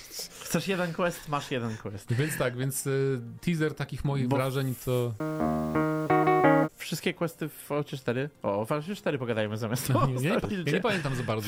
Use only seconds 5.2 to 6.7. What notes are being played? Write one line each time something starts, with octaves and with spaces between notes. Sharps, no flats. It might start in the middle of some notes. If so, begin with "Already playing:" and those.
Already playing: D#3
D#2
D#3
D#3 F#4
F#4
D#3 C#4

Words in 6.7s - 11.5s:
Wszystkie questy w Falloutie 4, o, o Falloutie 4 pogadajmy zamiast No, nie, nie, ja nie pamiętam za bardzo.